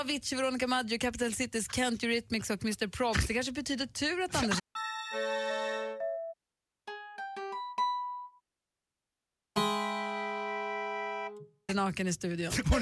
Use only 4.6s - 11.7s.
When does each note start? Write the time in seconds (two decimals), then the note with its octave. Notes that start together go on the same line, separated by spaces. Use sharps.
4.75 A5 E6 A#6
5.13 A3 A4 C#5
5.50 D#5
6.00 E5
6.87 G#4
7.18 G5
7.36 G4
7.52 B5
7.78 B5
9.56 G#3 E5 G5 B5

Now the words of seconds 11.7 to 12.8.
är naken i studion. Hon